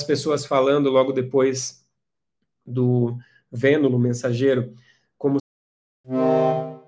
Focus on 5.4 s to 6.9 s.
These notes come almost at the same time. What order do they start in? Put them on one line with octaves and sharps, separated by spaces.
C3 C4 D#3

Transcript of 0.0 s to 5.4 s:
pessoas falando logo depois do Vênulo mensageiro, como